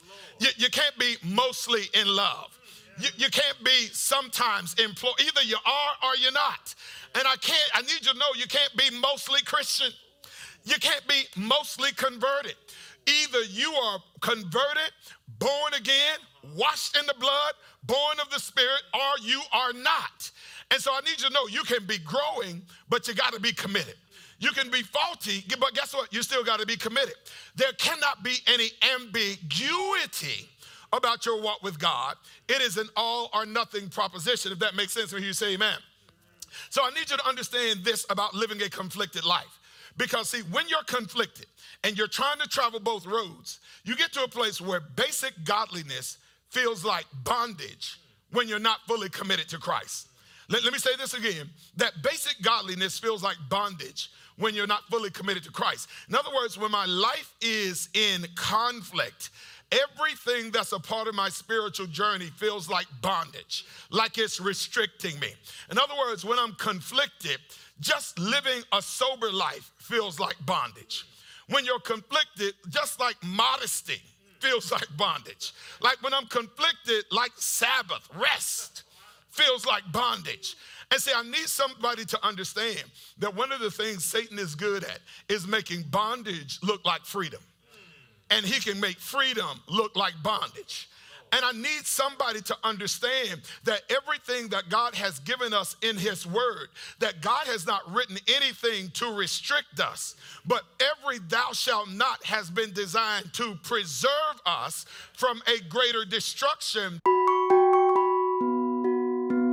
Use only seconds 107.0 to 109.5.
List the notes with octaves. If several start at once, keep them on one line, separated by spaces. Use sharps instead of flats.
F#4 B5
C#6
F#4 G5
C#6
C#6
F#4 B5
B3
F#4
B3